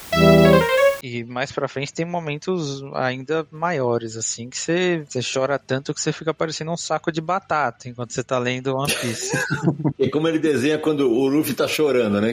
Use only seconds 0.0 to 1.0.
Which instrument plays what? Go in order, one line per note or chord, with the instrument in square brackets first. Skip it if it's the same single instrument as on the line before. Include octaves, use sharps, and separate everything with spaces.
[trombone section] E2 E3 G3 [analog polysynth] E5
[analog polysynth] E5
C#5
C5
A#4
C5
C#5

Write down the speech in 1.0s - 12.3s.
E mais pra frente tem momentos ainda maiores, assim, que você, você chora tanto que você fica parecendo um saco de batata enquanto você tá lendo One Piece. e como ele desenha quando o Luffy tá chorando, né?